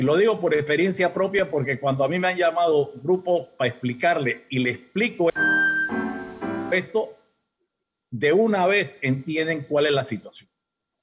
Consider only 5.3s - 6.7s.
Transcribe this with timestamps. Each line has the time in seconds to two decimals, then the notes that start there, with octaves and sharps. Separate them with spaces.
5.35 D#2 D#3 G3 G6
5.89 F#2 F#3 A3 C4
6.41 A2 G3 C4 E4